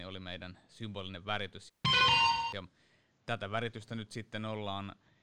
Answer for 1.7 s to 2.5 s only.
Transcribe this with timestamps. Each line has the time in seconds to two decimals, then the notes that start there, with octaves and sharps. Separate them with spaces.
1.85 C6
1.93 B4
2.01 C6
2.08 A#5